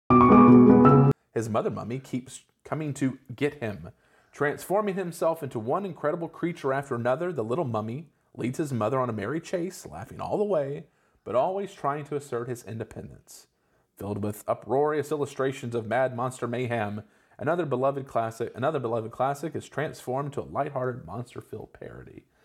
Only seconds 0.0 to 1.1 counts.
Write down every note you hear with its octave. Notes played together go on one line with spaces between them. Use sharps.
B2 D6
C#6
G#3 B3 D6
B2
G#3 B3
C#3 E6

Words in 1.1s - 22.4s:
his mother mummy keeps coming to get him. Transforming himself into one incredible creature after another, the little mummy leads his mother on a merry chase, laughing all the way, but always trying to assert his independence filled with uproarious illustrations of mad monster mayhem. Another beloved classic, another beloved classic is transformed to a lighthearted monster-filled parody.